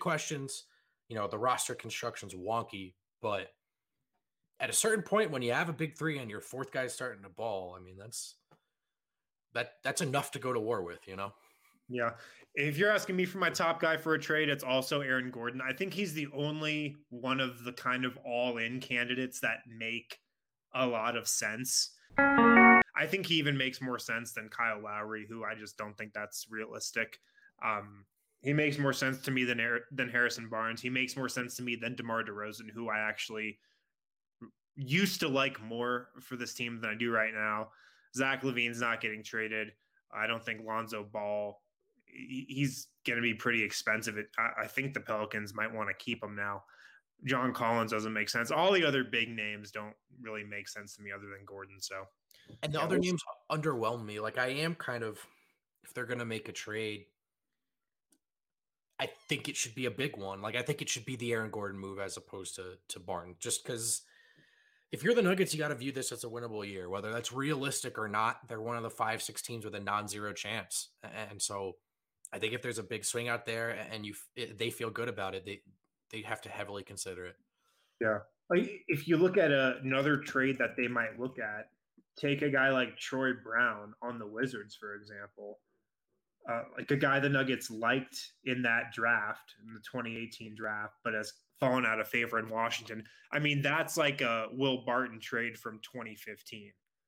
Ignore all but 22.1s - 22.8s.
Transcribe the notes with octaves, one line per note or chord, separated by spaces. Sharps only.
C#4
A#3
F#4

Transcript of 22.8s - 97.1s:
I think he even makes more sense than Kyle Lowry, who I just don't think that's realistic. Um, he makes more sense to me than than Harrison Barnes. He makes more sense to me than DeMar DeRozan, who I actually used to like more for this team than I do right now. Zach LaVine's not getting traded. I don't think Lonzo Ball he's going to be pretty expensive. I, I think the Pelicans might want to keep him now. John Collins doesn't make sense. All the other big names don't really make sense to me other than Gordon. So, and the yeah, other we'll names underwhelm me. Like I am kind of, if they're going to make a trade, I think it should be a big one. Like I think it should be the Aaron Gordon move as opposed to to Barton, just because if you're the Nuggets, you got to view this as a winnable year, whether that's realistic or not. They're one of the five, six teams with a non-zero chance, and so I think if there's a big swing out there and you they feel good about it, they they have to heavily consider it. Yeah, if you look at a, another trade that they might look at, take a guy like Troy Brown on the Wizards, for example. Uh, like a guy the Nuggets liked in that draft, in the 2018 draft, but has fallen out of favor in Washington. I mean, that's like a Will Barton trade from 2015.